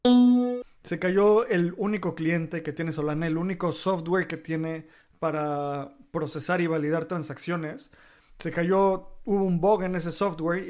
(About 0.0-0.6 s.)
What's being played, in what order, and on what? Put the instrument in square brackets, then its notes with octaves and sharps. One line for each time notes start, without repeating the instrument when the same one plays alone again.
[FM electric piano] B3